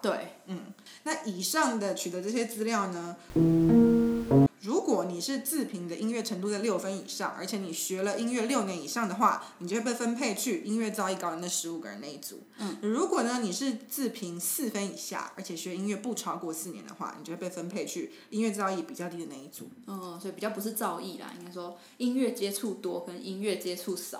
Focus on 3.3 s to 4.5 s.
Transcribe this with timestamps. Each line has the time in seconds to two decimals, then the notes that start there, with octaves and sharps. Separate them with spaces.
3.36 E3
3.69 A#3
4.31 C#3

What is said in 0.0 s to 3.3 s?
对，嗯，那以上的取得这些资料呢？